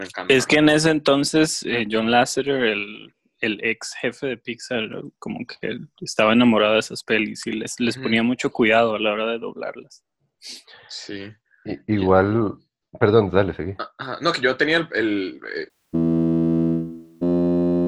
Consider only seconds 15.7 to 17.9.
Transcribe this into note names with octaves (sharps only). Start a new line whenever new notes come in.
E2
F2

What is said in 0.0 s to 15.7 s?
me encanta. Es que en ese entonces eh, John Lasseter, el, el, ex jefe de Pixar, como que estaba enamorado de esas pelis y les, les ponía mucho cuidado a la hora de doblarlas. Sí. igual, Perdón, dale, seguí. No, que yo tenía el, eh,